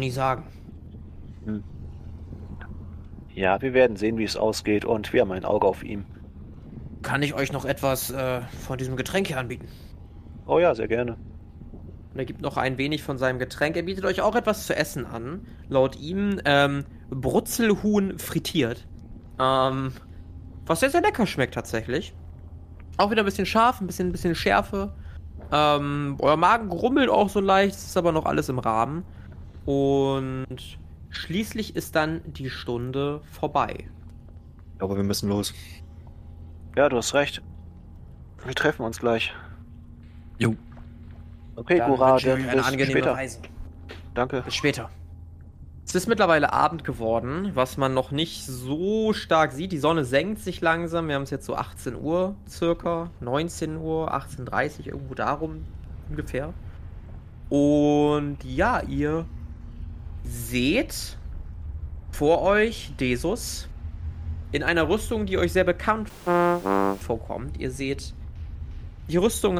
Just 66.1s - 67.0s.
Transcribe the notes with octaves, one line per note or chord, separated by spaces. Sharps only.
F3
G2